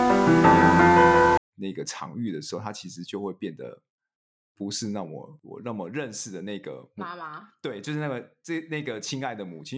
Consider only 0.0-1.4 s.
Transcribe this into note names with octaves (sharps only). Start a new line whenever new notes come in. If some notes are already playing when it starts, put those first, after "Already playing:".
Already playing: B3 F4
G3
E3
F2
F2
F4
B4
B4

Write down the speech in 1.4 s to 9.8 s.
那个场域的时候，她其实就会变得不是那么我那么认识的那个妈妈。对，就是那个这那个亲爱的母亲。